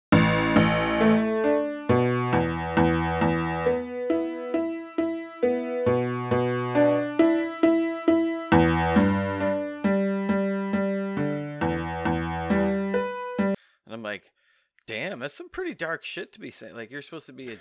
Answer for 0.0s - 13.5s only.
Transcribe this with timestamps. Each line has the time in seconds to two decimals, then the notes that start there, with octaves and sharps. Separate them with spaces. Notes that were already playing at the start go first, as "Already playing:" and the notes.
0.12 A1
0.56 A1
1.01 A3
1.44 D4
1.89 B2
2.33 E2
2.77 E2
3.21 E2
3.66 B3
4.10 E4
4.54 E4
4.98 E4
5.43 B3
5.86 B2
6.31 B2
6.75 D4
7.19 E4
7.63 E4
8.08 E4
8.52 E2
8.96 G2
9.40 D4
9.84 G3
10.29 G3
10.73 G3
11.17 D3
11.61 E2
12.05 E2
12.50 G3
12.94 B4
13.38 G3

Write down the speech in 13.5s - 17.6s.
And I'm like, "Damn, that's some pretty dark shit to be saying." Like you're supposed to be a